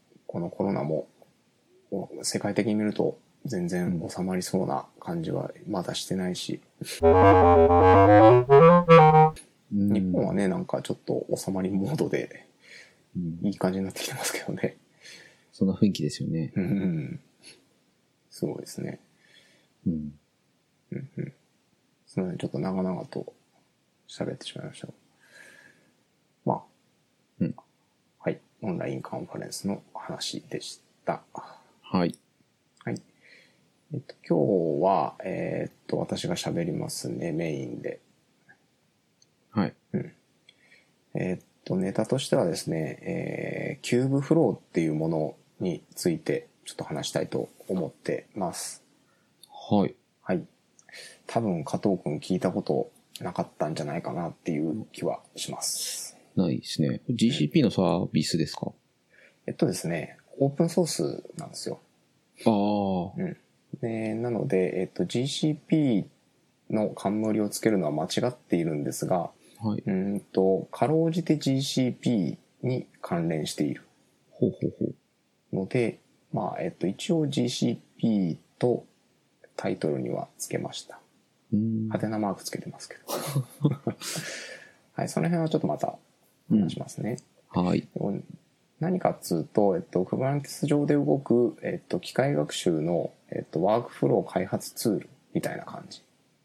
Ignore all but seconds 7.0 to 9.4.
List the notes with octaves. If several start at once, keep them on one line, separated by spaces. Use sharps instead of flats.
E2
F#2
G2
F#2
F2
E2
F2
F#2
G2
G#2
A2
B2
C#3
E3
F3
E3
D#3
D#3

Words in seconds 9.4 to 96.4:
日本はねなんかちょっと収まりモードでうんいい感じになってきてますけどね。そんな雰囲気ですよね。うんうん。すごいですね。うん。すみません、ちょっと長々と喋ってしまいました。まあ、うんはい。オンラインカンファレンスの話でした。はい。はい。えっと、今日は、えーっと、私が喋りますね、メインで。はい。えーっと、ネタとしてはですね、えー、 Kubeflow っていうものについてちょっと話したいと思ってます。はい。はい。多分加藤くん聞いたことなかったんじゃないかなっていう気はします。ないですね。GCP のサービスですか？えっとですね、オープンソースなんですよ。ああ。うん。で、なので、えっと、GCP の冠をつけるのは間違っているんですが、はい。うーんと、かろうじて GCP に関連している ほうほうほう。ので、まあ、えっと、一応 GCP と タイトルにはつけました。うん。ハテナマークつけてますけど。はい、その辺はちょっとまた話しますね。はい。何かっつうと、えっと、Kubernetes 上で動く、えっと、機械学習の、えっと、ワークフロー開発ツールみたいな感じ